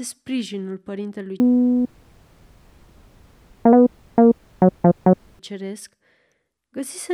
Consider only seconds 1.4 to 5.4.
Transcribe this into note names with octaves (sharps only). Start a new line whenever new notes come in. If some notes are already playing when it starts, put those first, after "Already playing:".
Already playing: B3
A#3
B3
A#3
F#3
F3
F#3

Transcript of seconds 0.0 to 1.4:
sprijinul Părintelui